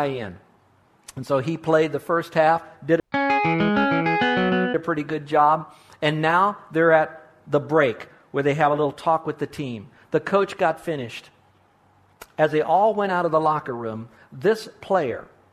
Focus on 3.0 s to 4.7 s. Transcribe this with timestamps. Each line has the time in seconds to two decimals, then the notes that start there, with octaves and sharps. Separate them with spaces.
3.14 C#4
3.30 G#4
3.45 E3
3.60 G#3
3.76 C#4
3.91 E3
4.06 G#4
4.21 B3
4.37 F#3
4.52 B3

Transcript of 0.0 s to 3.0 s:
in. And so he played the first half, did